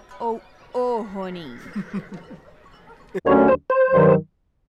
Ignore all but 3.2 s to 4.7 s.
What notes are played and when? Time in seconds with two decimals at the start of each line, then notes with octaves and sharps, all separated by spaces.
3.26 D#2 D3 F#3 A3 C#4 C#5
3.48 C5
3.70 C5
3.91 G2 D#3 F#3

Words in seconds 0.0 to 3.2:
ou o Ronin?